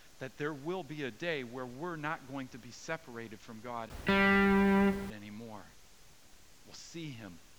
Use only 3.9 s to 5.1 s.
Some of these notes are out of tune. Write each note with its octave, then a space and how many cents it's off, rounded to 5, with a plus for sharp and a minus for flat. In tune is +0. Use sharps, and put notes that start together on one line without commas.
G3 +10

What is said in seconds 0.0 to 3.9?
that there will be a day where we're not going to be separated from God